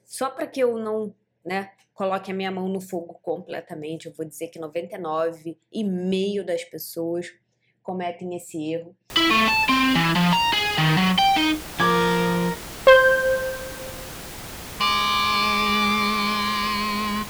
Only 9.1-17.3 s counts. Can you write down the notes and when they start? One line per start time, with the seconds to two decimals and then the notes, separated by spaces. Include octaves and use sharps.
9.17 E4
9.31 A3
9.48 A5
9.69 C4
9.96 E3
10.16 F3
10.33 A#5
10.53 G#4
10.78 D#3
10.98 F#3
11.19 G5
11.37 D#4
11.80 F3 A#4 D6 G#6
12.87 C5 G6
14.81 G#3 D6